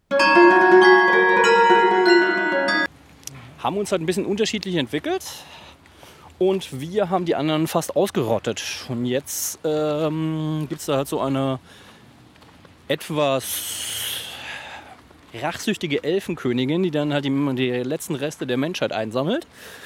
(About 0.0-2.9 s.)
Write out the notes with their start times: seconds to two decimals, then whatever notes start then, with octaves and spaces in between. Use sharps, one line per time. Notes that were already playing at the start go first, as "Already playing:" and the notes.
0.11 C#4
0.19 D#4 A#5 C#6 G#6 D#7
0.35 F4
0.51 F#4
0.61 F#4
0.71 F#4
0.81 G#4 C#6 G#6 B6
1.08 B4
1.13 A#4
1.29 C#5
1.36 B4
1.43 A#4 A#5 F6 B6 D#7 F#7
1.70 F#4
1.75 G#4
1.91 F#4
2.06 F4 F#6 B6 F7
2.21 D#4
2.37 D#4
2.52 C#4
2.68 D#4 D#6 G#6 B6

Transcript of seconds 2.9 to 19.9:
haben uns halt ein bisschen unterschiedlich entwickelt und wir haben die anderen fast ausgerottet. Und jetzt ähm, gibt es da halt so eine etwas rachsüchtige Elfenkönigin, die dann halt die, die letzten Reste der Menschheit einsammelt